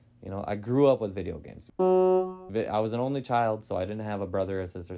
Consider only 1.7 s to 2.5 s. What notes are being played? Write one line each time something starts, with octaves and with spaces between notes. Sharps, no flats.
F#3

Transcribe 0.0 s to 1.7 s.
You know, I grew up with video games.